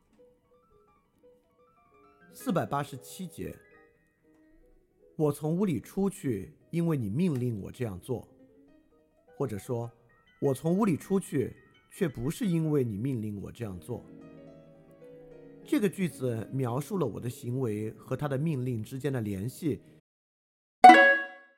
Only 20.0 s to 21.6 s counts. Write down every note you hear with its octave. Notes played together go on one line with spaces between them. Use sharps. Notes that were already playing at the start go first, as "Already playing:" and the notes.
F#5
E4
C#5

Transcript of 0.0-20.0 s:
四百八十七节，我从屋里出去，因为你命令我这样做，或者说，我从屋里出去，却不是因为你命令我这样做。这个句子描述了我的行为和他的命令之间的联系，